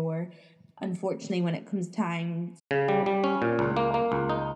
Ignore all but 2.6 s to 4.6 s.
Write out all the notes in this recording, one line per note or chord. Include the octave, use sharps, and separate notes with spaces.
C#3
G3
G3
C#4
A#2
C#2
A#3
A#3
C#2
D#4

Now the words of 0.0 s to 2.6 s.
or unfortunately when it comes time